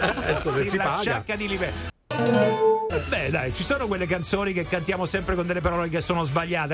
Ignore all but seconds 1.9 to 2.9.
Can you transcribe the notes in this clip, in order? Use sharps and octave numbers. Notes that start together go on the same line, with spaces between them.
D4
A#3
B3
G#3
A4